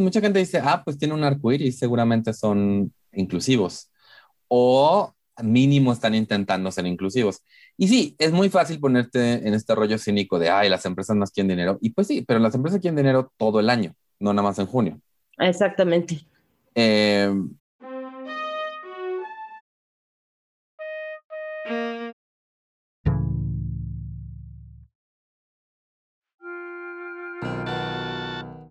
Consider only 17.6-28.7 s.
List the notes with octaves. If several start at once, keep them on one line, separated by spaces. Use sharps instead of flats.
C4
D#5
F#4
A5
D#5
D#5
A#3
C#2 A2 C#3 E3
F4 G5 F6
B1 D#3 C4
D#3 B3 F#4 A5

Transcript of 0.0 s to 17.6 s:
mucha gente dice, ah, pues tiene un arco iris, seguramente son inclusivos o mínimo están intentando ser inclusivos. Y sí, es muy fácil ponerte en este rollo cínico de, ay, las empresas no quieren dinero. Y pues sí, pero las empresas quieren dinero todo el año, no nada más en junio. Exactamente. Eh,